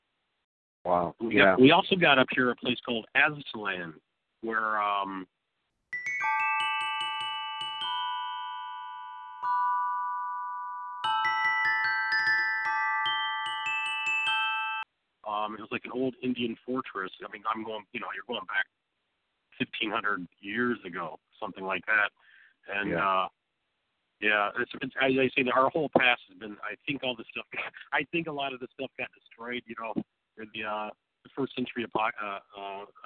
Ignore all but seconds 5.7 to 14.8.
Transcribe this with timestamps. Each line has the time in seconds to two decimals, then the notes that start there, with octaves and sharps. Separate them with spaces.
5.93 B6
6.06 C#7
6.20 A5 D6 G6 D7
6.40 E7
6.60 F#7
6.81 F#7
7.01 F#7
7.21 F#7
7.61 F#7
7.81 B5 F#6 G7
9.43 B5 D6 F#6
11.04 A5 E6 G6 F#7
11.25 B6
11.45 B6
11.65 A6
11.84 G6
12.12 A6
12.19 B6
12.27 A6
12.38 A6
12.65 A5 D6 G6 B6
13.06 G7
13.46 F#7
13.66 E7
13.86 F#7
14.07 E7
14.27 A5 E6 G6 G7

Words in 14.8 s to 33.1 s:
um, it was like an old Indian fortress. I mean, I'm going, you know, you're going back 1,500 years ago, something like that. And Yeah. uh, yeah, it's, it's as I say, our whole past has been. I think all this stuff. I think a lot of this stuff got destroyed. You know, in the uh, the first century apo- uh, uh,